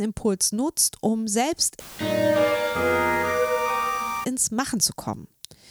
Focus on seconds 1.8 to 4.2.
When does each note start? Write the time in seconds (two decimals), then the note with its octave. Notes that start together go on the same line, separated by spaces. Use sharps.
2.00 G2 A#2 A3 D#4 D5
2.36 A#3 B4 G#5 D6
2.75 F2 B3 F4 G#4 A#4 B4 D#5
3.24 D#5 A#5 D6
3.66 G5 C#6 D#6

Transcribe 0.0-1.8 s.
Impuls nutzt, um selbst